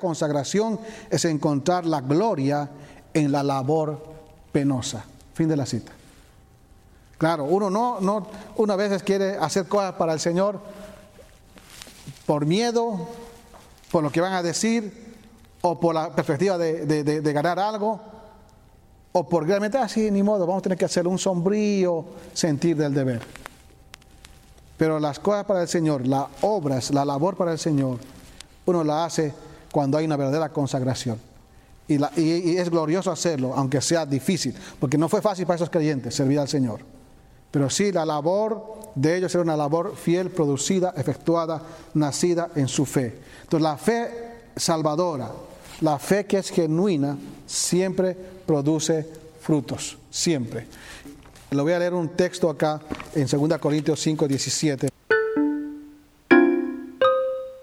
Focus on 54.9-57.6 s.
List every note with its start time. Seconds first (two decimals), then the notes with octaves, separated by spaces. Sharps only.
55.11 A4 F#6 A6
55.36 D4
56.31 C4 D4 E4 F4 G#6 D7
57.02 C5 D#6